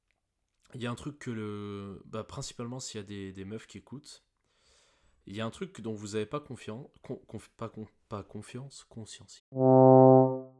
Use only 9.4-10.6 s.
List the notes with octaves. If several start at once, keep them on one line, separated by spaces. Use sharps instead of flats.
C3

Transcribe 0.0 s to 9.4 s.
il y a un truc que le. Bah, principalement s'il y a des, des, meufs qui écoutent, il y a un truc dont vous n'avez pas confiance. pas, confiance, conscience.